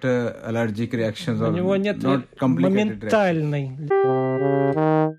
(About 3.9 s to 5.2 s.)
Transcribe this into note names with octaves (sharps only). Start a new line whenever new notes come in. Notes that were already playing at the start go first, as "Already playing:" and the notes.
Already playing: G4
C3
C#3
D#3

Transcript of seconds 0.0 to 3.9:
uh, allergic reactions у or него нет not complicated моментальной